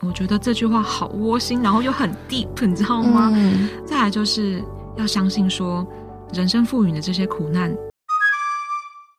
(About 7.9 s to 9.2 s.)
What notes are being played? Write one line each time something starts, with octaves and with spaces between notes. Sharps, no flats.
D#6
G#6
D6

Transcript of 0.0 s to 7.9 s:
我觉得这句话好窝心，然后又很 deep，你知道吗？嗯、再来就是。要相信说，人生赋予的这些苦难